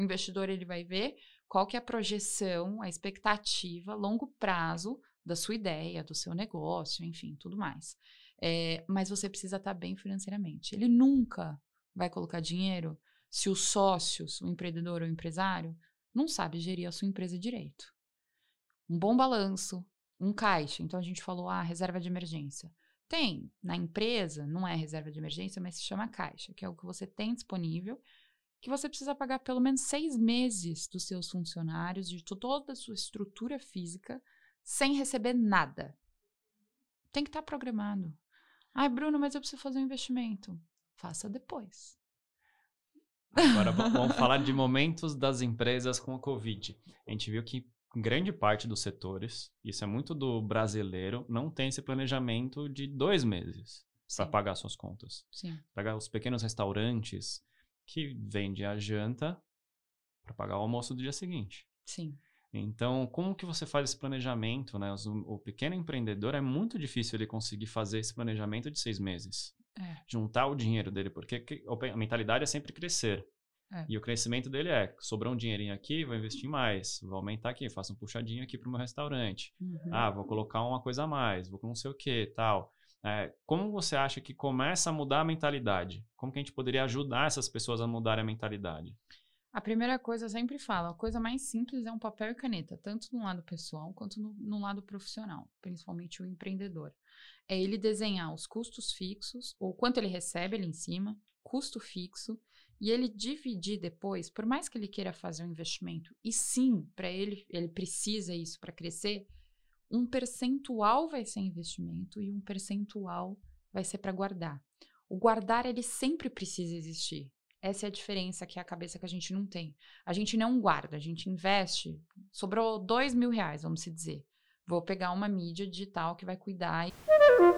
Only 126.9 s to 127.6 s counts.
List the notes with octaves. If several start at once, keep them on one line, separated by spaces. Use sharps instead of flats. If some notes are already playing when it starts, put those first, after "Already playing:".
D#5
D5
B4
F4